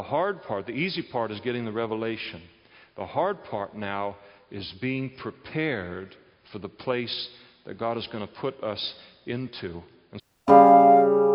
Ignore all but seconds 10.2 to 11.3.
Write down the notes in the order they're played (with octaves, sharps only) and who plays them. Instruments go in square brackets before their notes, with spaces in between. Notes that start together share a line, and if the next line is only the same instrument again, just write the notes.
[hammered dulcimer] C#3 G3 [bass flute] F5